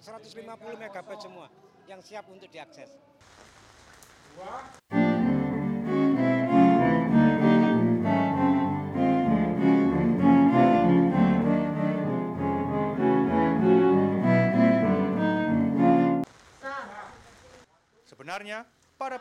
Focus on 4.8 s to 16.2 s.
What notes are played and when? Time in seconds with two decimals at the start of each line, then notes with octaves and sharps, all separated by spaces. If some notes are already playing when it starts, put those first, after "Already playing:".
4.91 A2 F3 A#3 D4 G4
5.22 D#2 D3 G3 C4
5.54 D3 G3 A#3
5.84 D#3 G#3 C#4 F#4
6.15 B2 G#3 C4 E4
6.46 C#3 F#3 A3 C#4 F4
6.77 D2 C3 E3 A3
7.08 D2 D3 G3 A#3 D#4
7.39 D3 F#3 A#3 D#4 G4
7.71 A#2 F3 A3
8.01 G#2 D#3 F#3 A3 C#4
8.32 F#2 C#3 F#3 A3 C4
8.64 G2 D3 G3
8.95 D#3 G#3 C4 F4
9.25 D2 D3 F3 G#3
9.55 C#3 F3 G#3 C#4 F#4
9.87 D#2 D3 F3 A#3
10.17 F#2 C#3 F3 A#3 C#4
10.49 C3 E3 A3 D4 F4
10.79 D2 C#3 F3
11.11 D#2 D3 F#3 A3 C4
11.42 D#3 F#3 A#3 D4
11.73 D#3 F#3 A3 D4
12.03 C3 F3 G#3
12.34 F2 C3 D#3 G#3 C#4
12.65 C3 D#3 G#3
12.96 C#3 E3 A3 C#4 F#4
13.27 E2 C#3 E3 A3 C#4
13.58 A2 F3 A3 C#4 F#4
13.89 G#2 D#3 G3
14.21 B2 F#3 B3 E4
14.51 A#2 G3 C4 E4
14.82 F#2 D3 G3 B3
15.14 A2 F#3 B3 D#4
15.44 F#2 D3 F#3 A#3
15.75 C#3 F3 A#3 D4 F4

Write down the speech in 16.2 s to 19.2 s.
Sebenarnya, pada